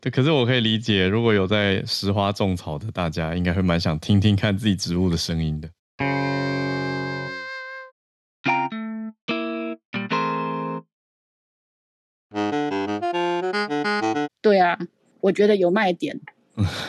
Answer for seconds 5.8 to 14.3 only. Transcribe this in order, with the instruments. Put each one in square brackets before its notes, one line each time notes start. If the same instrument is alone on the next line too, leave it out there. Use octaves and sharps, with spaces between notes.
[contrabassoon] F#2 [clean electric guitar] C#3 [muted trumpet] C5
[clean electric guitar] C#3 C4 F4 F5 G5 A#5
A3
A#3 E4
A#2 G3
E3 A3 C4 G#4 A#4 C5
[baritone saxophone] G#2
D3
G2
G#2
F4
F3
F#3
G#3
D3
G#3
A2
D3